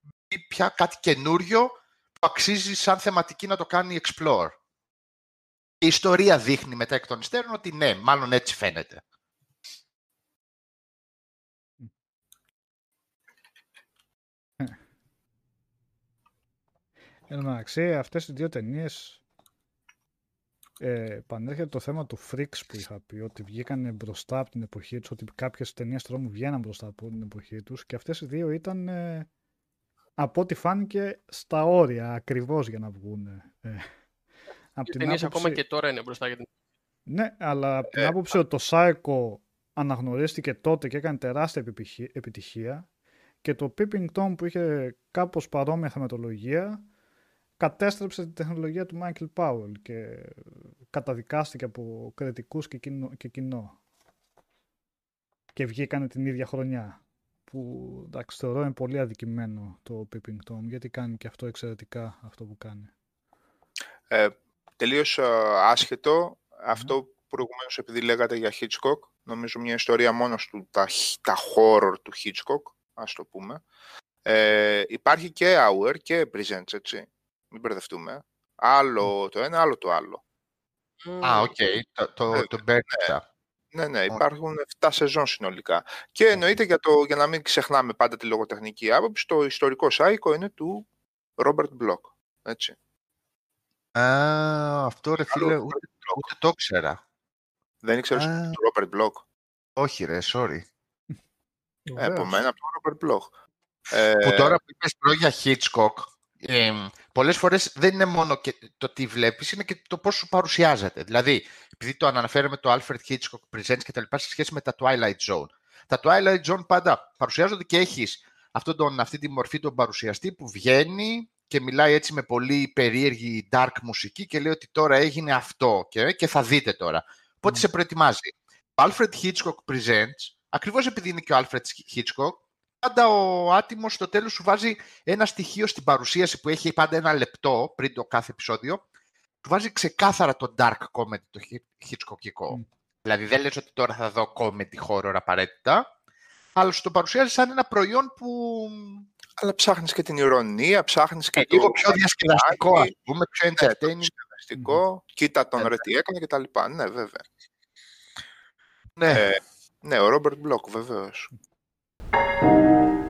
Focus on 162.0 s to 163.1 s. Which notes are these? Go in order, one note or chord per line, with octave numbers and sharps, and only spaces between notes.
C#5 A#5 G#6 C7
C2 D#4 E4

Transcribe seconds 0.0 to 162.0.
μπει πια κάτι καινούριο που αξίζει σαν θεματική να το κάνει explore. Η ιστορία δείχνει μετά εκ των υστέρων ότι ναι, μάλλον έτσι φαίνεται. Εν τω μεταξύ, αυτές οι δύο ταινίες ε, πανέρχεται το θέμα του Freaks που είχα πει, ότι βγήκαν μπροστά από την εποχή τους, ότι κάποιες ταινίες τρόμου βγαίναν μπροστά από την εποχή τους και αυτές οι δύο ήταν, ε, από ό,τι φάνηκε, στα όρια ακριβώς για να βγουν. Ε, από Οι ταινίες ακόμα και τώρα είναι μπροστά για την... Ναι, αλλά από την άποψη ότι το Psycho αναγνωρίστηκε τότε και έκανε τεράστια επιπυχη- επιτυχία και το Peeping Tom που είχε κάπως παρόμοια θεματολογία κατέστρεψε την τεχνολογία του Michael Powell και καταδικάστηκε από κριτικούς και κοινό. Και, κοινό. και βγήκανε την ίδια χρονιά που εντάξει, θεωρώ είναι πολύ αδικημένο το Peeping Tom γιατί κάνει και αυτό εξαιρετικά αυτό που κάνει. Ε, τελείως ε, άσχετο, αυτό που προηγουμένως επειδή λέγατε για Hitchcock, νομίζω μια ιστορία μόνος του, τα, τα horror του Hitchcock, ας το πούμε. Ε, υπάρχει και Hour και Presents, έτσι. Μην μπερδευτούμε. Άλλο το ένα, άλλο το άλλο. Α, οκ. Το, το, Ε, το μπέρδεψα. Ναι, ναι, υπάρχουν 7 σεζόν συνολικά. Και εννοείται για, το, για να μην ξεχνάμε πάντα τη λογοτεχνική άποψη, το ιστορικό σάικο είναι του Robert Bloch. Έτσι. Α, αυτό ρε φίλε, Άλλο ούτε, Robert Bloch. ούτε το ήξερα. Δεν ήξερες Α. του Robert Block. Όχι ρε, sorry. Ε, από μένα από τον Robert Block. Ε, Που τώρα που είπες προ για Hitchcock, ε, πολλές φορές δεν είναι μόνο και το τι βλέπεις, είναι και το πώς σου παρουσιάζεται. Δηλαδή, επειδή το αναφέραμε το Alfred Hitchcock Presents και τα λοιπά σε σχέση με τα Twilight Zone. Τα Twilight Zone πάντα παρουσιάζονται και έχεις αυτόν τον, αυτή τη μορφή τον παρουσιαστή που βγαίνει και μιλάει έτσι με πολύ περίεργη dark μουσική και λέει ότι τώρα έγινε αυτό και, και θα δείτε τώρα. Οπότε σε προετοιμάζει; Ο Alfred Hitchcock Presents, ακριβώς επειδή είναι και ο Alfred Hitchcock, πάντα ο άτιμος στο τέλος σου βάζει ένα στοιχείο στην παρουσίαση που έχει πάντα ένα λεπτό πριν το κάθε επεισόδιο. Του βάζει ξεκάθαρα το dark comedy, το hitchcockικό. Δηλαδή δεν λες ότι τώρα θα δω comedy horror απαραίτητα, αλλά σου το παρουσιάζει σαν ένα προϊόν που... Αλλά ψάχνεις και την ηρωνία, ψάχνεις και Ε, το... λίγο πιο διασκεδαστικό, ας πούμε, πιο Ναι, το entertaining. διασκεδαστικό. Κοίτα τον Ε, ρε τι έκανε και τα λοιπά. Ναι, βέβαια. Ναι. Ε, ναι, ο Ρόμπερτ Μπλοκ, βεβαίως.